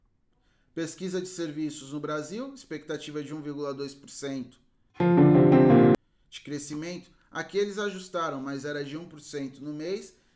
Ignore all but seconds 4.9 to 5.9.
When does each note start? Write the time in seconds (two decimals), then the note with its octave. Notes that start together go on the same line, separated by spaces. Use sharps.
5.00 F3 F4
5.17 D3 D4
5.35 C3 C4
5.52 C3 C4
5.70 A#2 A#3